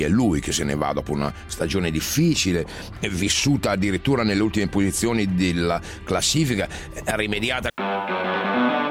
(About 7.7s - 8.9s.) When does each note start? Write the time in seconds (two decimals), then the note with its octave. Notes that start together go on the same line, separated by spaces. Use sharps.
7.79 G2
8.09 F#2
8.24 F#2
8.34 G2
8.44 G2
8.54 B2
8.70 D3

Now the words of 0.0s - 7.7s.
è lui che se ne va dopo una stagione difficile, vissuta addirittura nelle ultime posizioni della classifica, rimediata